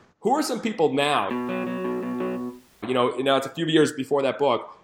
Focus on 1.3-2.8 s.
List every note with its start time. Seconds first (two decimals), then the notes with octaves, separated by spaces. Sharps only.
1.31 B2
1.49 F#3
1.67 F#3
1.84 B2
2.03 B2
2.20 F#3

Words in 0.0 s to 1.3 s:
Who are some people now?